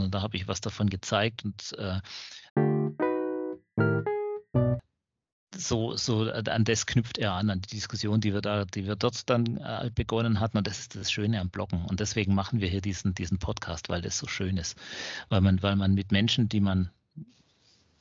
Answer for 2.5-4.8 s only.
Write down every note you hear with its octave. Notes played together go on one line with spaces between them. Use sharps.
D3 A3 F4 G4
D#4 F#4 B4
A2 D#3 E4 G4 A#4 F6
G#4
C2 G#2 B2 B3 D5